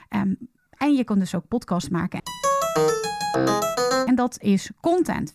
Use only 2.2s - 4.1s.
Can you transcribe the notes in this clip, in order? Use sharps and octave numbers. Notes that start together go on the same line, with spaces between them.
B5
C#5
E5
D#3
A4
G#5
G#5
C2
G#3
E5
B3
C4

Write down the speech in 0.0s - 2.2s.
Um, en je kan dus ook podcast maken.